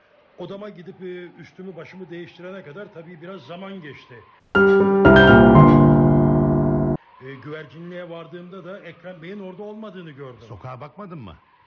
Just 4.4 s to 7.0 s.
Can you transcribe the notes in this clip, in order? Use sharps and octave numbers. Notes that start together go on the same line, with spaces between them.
G3 F6
G3
C2 F6
G6
A#2 F6
G1 C6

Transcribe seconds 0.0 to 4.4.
Odama gidip e, üstümü başımı değiştirene kadar tabii biraz zaman geçti.